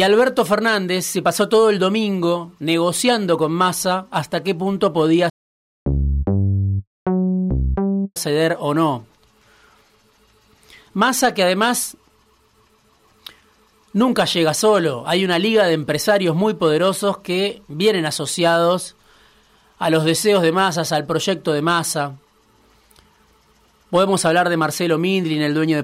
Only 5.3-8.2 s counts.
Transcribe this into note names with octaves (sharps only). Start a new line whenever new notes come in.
C#2
G2
F#3
C2
G3